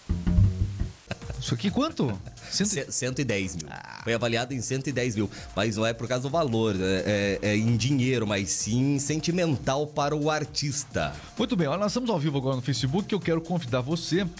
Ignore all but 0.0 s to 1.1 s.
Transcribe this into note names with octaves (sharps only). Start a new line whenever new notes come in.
F2
F2
G2
F#2
G2
F#2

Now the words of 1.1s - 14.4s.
Isso aqui quanto? Cento... 110 mil. Ah. Foi avaliado em 110 mil. Mas não é por causa do valor, né? é, é, em dinheiro, mas sim sentimental para o artista. Muito bem, olha, nós estamos ao vivo agora no Facebook eu quero convidar você que